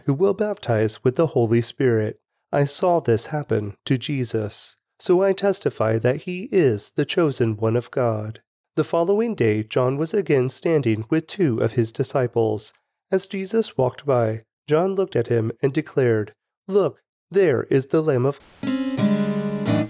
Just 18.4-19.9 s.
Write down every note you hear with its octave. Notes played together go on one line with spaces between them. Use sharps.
C4 C#4
D3 G3 G#3 B3 D4
F#2 A2 E3 D4 D#4